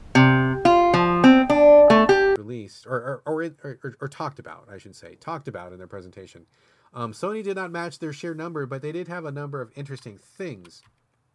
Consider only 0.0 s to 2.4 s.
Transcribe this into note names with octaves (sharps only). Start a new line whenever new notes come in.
C3
F4
F3
C4
D4
A3
G4